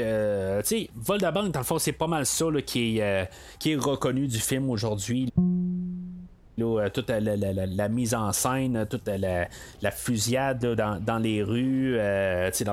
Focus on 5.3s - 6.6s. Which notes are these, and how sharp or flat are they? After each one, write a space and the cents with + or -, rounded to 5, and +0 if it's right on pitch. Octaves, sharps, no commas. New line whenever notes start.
F3 +45